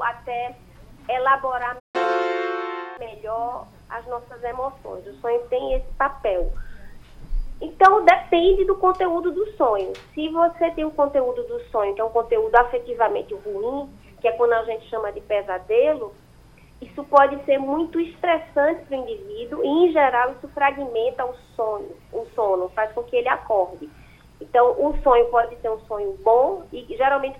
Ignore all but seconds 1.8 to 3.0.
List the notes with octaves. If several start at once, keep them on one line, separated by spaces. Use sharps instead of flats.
F4 F#4 A4 C5 F5